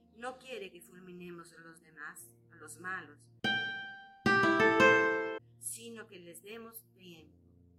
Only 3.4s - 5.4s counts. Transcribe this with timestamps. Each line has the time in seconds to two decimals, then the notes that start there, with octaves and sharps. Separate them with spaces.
3.44 G5
4.26 G4
4.43 E4
4.60 A4
4.80 C5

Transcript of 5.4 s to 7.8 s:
sino que les demos tiempo.